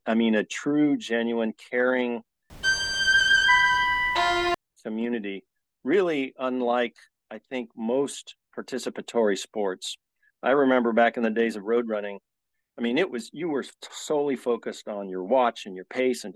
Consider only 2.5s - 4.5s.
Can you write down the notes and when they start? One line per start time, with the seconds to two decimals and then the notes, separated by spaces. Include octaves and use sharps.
2.64 G6
3.48 B5
4.16 F4